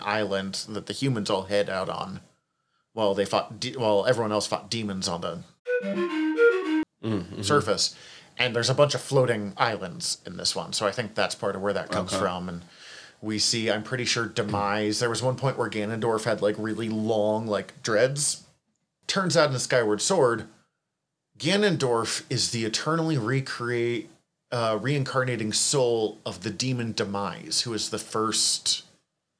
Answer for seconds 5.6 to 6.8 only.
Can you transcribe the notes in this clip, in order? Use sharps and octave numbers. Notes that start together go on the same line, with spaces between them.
B4
G3
F4
D#4
A#4
F#4
D#4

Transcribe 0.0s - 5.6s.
island that the humans all head out on, while they fought, de- while everyone else fought demons on the